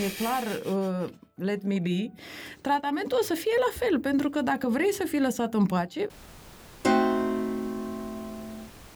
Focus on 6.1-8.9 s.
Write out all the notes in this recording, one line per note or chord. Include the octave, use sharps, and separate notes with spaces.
A3 C4 D#4 F#4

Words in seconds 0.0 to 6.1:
e clar, uh, let me be, tratamentul o să fie la fel, pentru că dacă vrei să fii lăsat în pace,